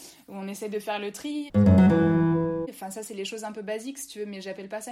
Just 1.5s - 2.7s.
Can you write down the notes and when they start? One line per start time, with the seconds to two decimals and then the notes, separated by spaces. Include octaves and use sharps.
1.54 G#2
1.66 F#2
1.78 F#3
1.90 E3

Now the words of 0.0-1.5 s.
ou on essaie de faire le tri.